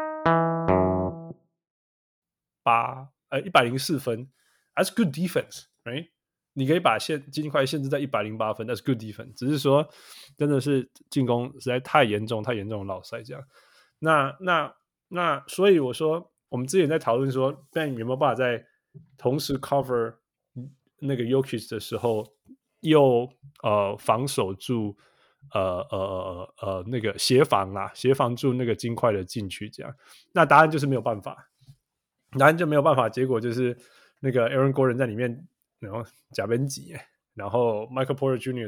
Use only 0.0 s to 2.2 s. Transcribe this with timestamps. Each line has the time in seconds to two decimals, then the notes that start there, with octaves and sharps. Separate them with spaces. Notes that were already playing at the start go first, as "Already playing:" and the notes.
Already playing: D#4
0.26 E3
0.68 F#2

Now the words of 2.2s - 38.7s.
八，呃，一百零四分，that's good defense，right？你可以把限金块限制在一百零八分，那是 good defense，只是说 真的是进攻实在太严重，太严重的老赛这样。那那 那，所以我说，我们之前在讨论说，Ben 有没有办法在 同时 cover 那个 Jokic 的时候，又呃防守住呃呃呃呃那个协防啊，协防住那个金块的禁区这样？那答案就是没有办法，答案就没有办法，结果就是 那个 Aaron Gordon 在里面。然后贾宾吉，然后 Michael Porter Jr.